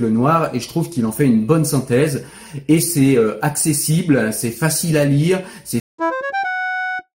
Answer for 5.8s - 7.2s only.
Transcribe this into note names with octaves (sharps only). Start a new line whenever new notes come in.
E4
C5
C#5
G5
F#5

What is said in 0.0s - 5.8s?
Lenoir et je trouve qu'il en fait une bonne synthèse et c'est euh, accessible, c'est facile à lire, c'est